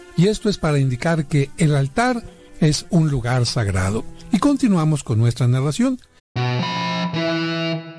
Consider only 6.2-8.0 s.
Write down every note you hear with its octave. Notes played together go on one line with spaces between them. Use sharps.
B2
F3 B5
E3 E4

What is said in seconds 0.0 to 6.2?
y esto es para indicar que el altar es un lugar sagrado. Y continuamos con nuestra narración.